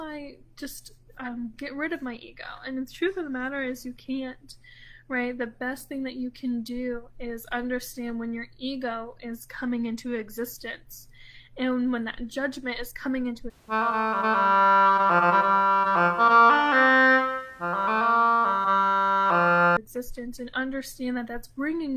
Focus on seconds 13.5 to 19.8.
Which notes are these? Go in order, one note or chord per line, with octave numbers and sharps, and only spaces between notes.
A3
A#3
A3
G3
A3
G3
G3
F3
F3
G3
G3
G3
F3
A#3
A#3
D4
C4
F3
G3
A3
A#3
G3
G3
F3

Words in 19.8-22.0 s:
existence and understand that that's bringing